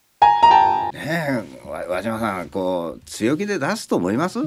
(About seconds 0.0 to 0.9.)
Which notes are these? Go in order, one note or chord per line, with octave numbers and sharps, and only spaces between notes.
G#5 A#5
A#5
G5 A5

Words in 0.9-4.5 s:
ねえ、和島さん、こう、強気で出すと思います？